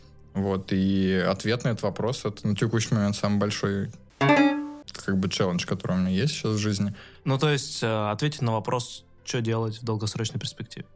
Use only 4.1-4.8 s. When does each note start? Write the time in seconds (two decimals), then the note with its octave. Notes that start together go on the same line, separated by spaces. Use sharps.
4.21 C#3
4.29 D4
4.36 C#4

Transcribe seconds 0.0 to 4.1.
Вот, и ответ на этот вопрос, это на текущий момент самый большой